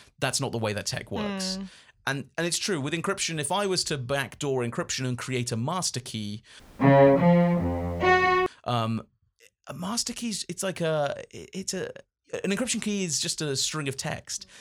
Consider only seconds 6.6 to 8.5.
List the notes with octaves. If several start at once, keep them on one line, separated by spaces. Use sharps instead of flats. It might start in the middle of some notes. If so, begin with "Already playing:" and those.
C#3
F3
F2
F#4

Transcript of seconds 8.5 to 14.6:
um, a master key it's like a it's a an encryption key is just a string of text.